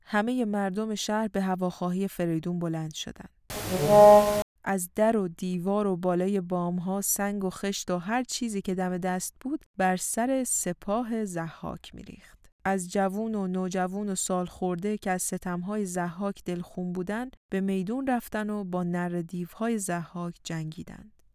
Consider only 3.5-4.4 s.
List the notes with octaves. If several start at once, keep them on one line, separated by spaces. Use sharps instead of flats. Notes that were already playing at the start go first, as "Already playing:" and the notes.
G#3
G#2
F#3
D3
G#3